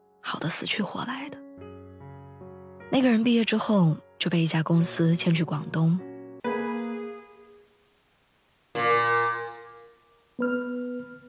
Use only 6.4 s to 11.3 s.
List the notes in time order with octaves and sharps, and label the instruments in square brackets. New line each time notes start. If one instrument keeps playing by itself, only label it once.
[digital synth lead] A#3 [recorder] G#4 [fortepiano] B4
[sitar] A#2
[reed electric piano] B3 B4 F6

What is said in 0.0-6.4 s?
好的死去活来的。那个人毕业之后就被一家公司迁去广东，